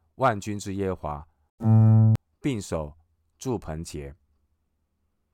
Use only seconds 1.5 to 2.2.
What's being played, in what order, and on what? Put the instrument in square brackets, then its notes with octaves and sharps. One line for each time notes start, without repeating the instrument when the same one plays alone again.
[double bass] A2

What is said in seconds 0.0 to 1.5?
万军之耶华，